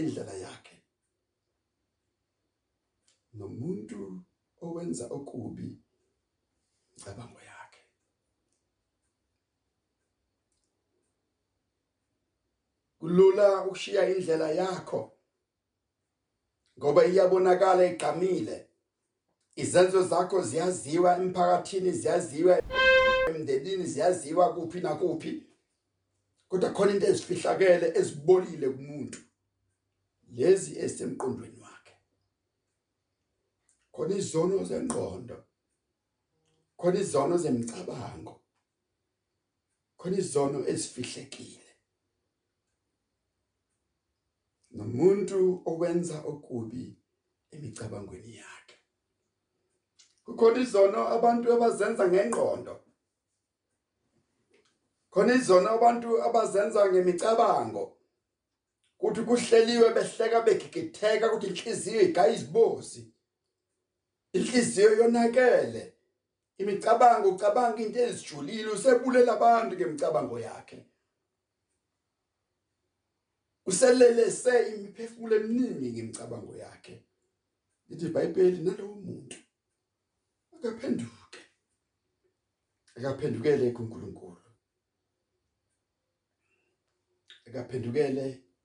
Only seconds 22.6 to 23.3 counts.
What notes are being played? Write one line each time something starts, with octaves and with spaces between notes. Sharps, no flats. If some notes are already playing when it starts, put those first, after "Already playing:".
C5